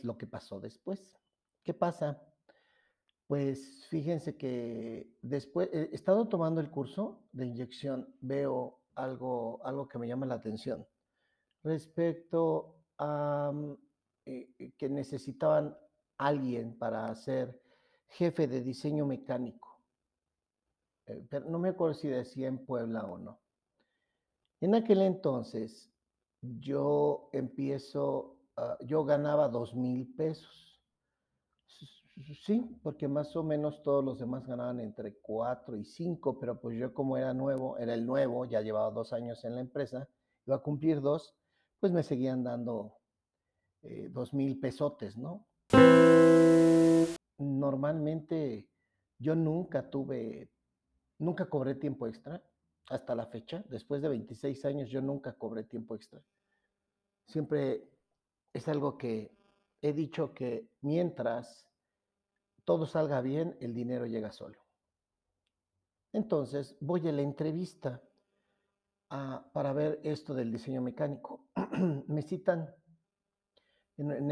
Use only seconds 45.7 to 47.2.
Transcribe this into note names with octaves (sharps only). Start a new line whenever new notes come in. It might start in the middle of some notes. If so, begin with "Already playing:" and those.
E3 C4